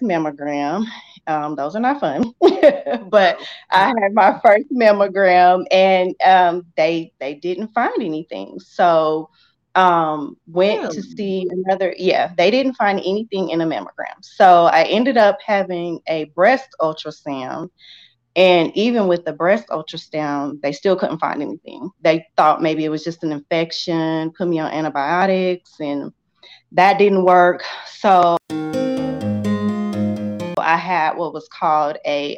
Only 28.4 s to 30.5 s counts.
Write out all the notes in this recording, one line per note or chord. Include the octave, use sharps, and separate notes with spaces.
D#3
C4
D#2
G#2
G#3
F4
G#2
G#2
F3